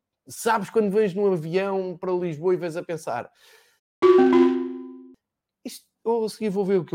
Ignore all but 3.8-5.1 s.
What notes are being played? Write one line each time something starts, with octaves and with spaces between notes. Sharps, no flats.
F4 F#4
C4
F4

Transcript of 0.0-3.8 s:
sabes quando vens num avião para Lisboa e vens a pensar